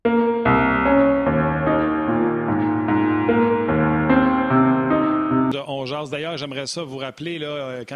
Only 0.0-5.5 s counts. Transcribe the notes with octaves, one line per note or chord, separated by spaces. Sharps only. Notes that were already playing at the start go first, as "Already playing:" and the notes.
A#3
C2
C#4
D#2
D#4
A#2
G#2
G#2
A#3
D#2
C4
C3
D#4
C3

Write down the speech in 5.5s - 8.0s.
de Ongeas. D'ailleurs, j'aimerais ça vous rappeler, là, euh, quand